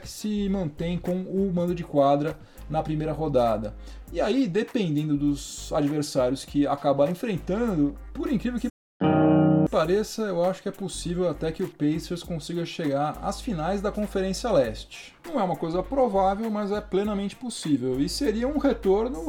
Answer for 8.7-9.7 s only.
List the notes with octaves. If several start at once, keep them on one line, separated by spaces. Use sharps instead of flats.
F#2 D#3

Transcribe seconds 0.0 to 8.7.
que se mantém com o mando de quadra na primeira rodada. E aí, dependendo dos adversários que acabar enfrentando, por incrível que